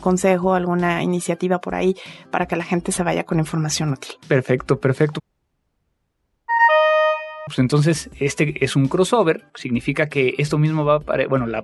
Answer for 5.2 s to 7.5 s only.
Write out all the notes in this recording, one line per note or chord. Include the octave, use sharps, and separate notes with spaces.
A#5
A#5
D#5